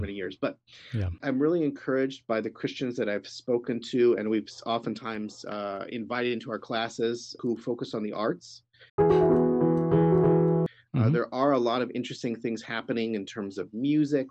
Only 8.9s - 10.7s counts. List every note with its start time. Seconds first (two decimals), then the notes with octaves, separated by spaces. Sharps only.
8.98 E3 G#4
9.10 F#4
9.21 E4
9.29 B3 F#4
9.61 E3
9.91 E3 G#4
10.12 F#4
10.22 E3 G#4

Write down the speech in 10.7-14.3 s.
Uh, mm-hmm. Uh, there are a lot of interesting things happening in terms of music.